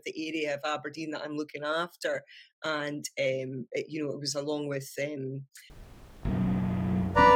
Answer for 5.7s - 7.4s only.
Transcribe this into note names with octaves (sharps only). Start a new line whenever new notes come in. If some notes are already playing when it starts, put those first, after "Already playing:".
F#1 B1 F#2
D#1 C#4 B4 D5 A#5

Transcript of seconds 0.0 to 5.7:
the area of Aberdeen that I'm looking after, and um, it, you know, it was along with um,